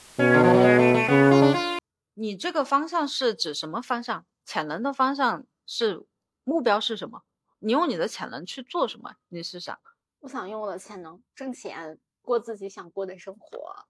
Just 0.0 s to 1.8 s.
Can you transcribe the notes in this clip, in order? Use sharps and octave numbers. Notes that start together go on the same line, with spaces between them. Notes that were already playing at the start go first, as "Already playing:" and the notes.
B2 C#4
D3
F3
F#3
G#3
A3
A3
C#3 B3
F4
D4
F4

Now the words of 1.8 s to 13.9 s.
你这个方向是指什么方向？潜能的方向是目标是什么？你用你的潜能去做什么？你是想？我想用我的潜能挣钱，过自己想过的生活。